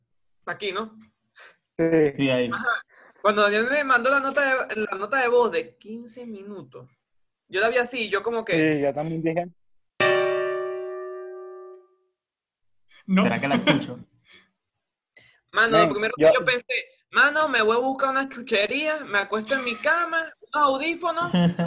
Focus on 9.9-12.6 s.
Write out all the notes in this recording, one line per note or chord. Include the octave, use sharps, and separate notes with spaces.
F#4 G4 D5 D#5